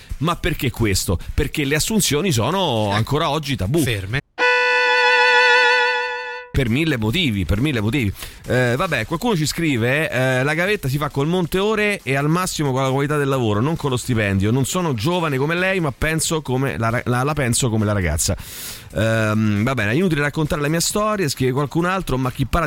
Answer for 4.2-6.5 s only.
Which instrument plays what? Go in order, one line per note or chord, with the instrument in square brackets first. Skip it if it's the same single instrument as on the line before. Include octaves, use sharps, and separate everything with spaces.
[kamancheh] B4 A5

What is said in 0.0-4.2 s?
Ma perché questo? Perché le assunzioni sono ancora oggi tabù Ferme.